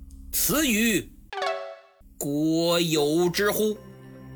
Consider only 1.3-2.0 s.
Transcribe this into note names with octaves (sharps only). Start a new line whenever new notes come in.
G4 C#5 E5 F#5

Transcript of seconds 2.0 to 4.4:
国有之乎？